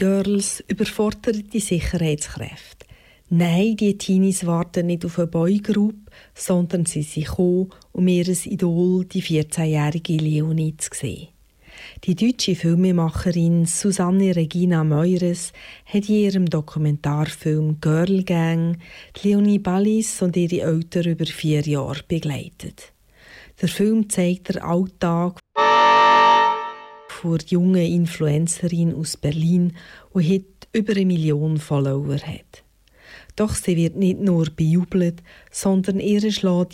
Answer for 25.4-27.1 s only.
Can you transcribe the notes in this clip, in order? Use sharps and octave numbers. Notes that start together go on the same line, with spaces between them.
A4 D5 A#5